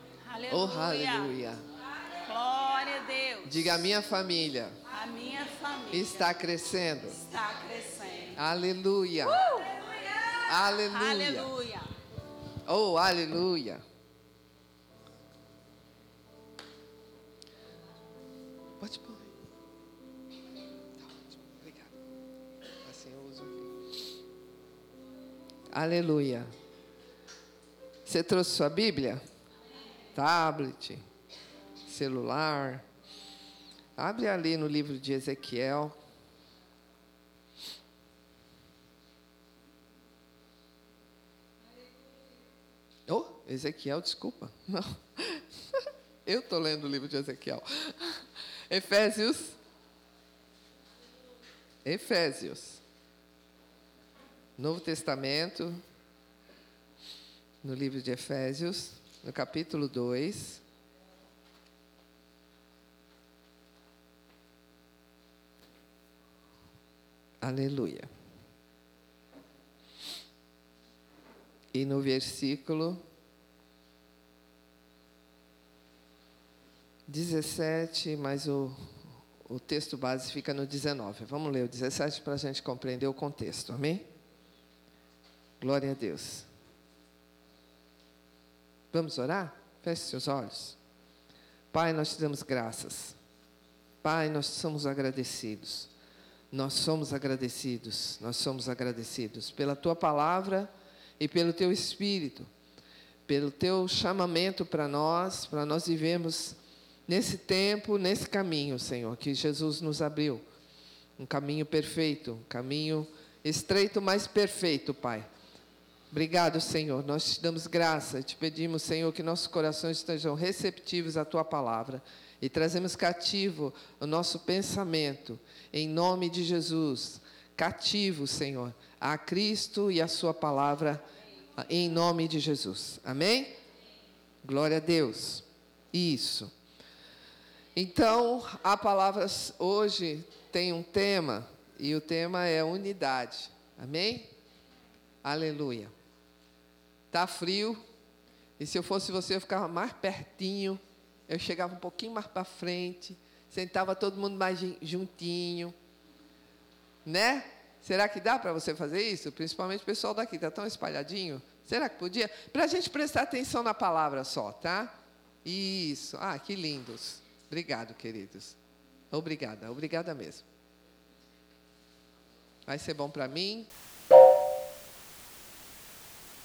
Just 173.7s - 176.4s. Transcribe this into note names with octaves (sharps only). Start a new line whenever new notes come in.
C5 D5 E5 F#5 A#5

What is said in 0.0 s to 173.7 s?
Aleluia. Oh, aleluia. Glória a Deus. Diga a minha família A minha família está crescendo. está crescendo. Aleluia. Aleluia. Aleluia. Oh, aleluia. Pode pôr. Tá ótimo. Obrigado. Assim eu uso aqui. Aleluia. Você trouxe sua Bíblia? Tablet, celular. Abre ali no livro de Ezequiel. Oh, Ezequiel, desculpa. Não. Eu estou lendo o livro de Ezequiel. Efésios. Efésios. Novo Testamento. No livro de Efésios, no capítulo 2. Aleluia. E no versículo 17, mas o, o texto base fica no 19. Vamos ler o 17 para a gente compreender o contexto, amém? Glória a Deus. Vamos orar? Feche seus olhos. Pai, nós te damos graças. Pai, nós somos agradecidos. Nós somos agradecidos. Nós somos agradecidos pela tua palavra e pelo teu espírito, pelo teu chamamento para nós, para nós vivemos nesse tempo, nesse caminho, Senhor, que Jesus nos abriu. Um caminho perfeito, um caminho estreito, mas perfeito, Pai. Obrigado, Senhor. Nós te damos graça, te pedimos, Senhor, que nossos corações estejam receptivos à tua palavra e trazemos cativo o nosso pensamento, em nome de Jesus. Cativo, Senhor, a Cristo e a Sua palavra, em nome de Jesus. Amém? Glória a Deus. Isso. Então, a palavra hoje tem um tema, e o tema é unidade. Amém? Aleluia. Tá frio, e se eu fosse você, eu ficava mais pertinho, eu chegava um pouquinho mais para frente, sentava todo mundo mais juntinho, né? Será que dá para você fazer isso? Principalmente o pessoal daqui, está tão espalhadinho. Será que podia? Para a gente prestar atenção na palavra só, tá? Isso. Ah, que lindos. Obrigado, queridos. Obrigada, obrigada mesmo. Vai ser bom para mim,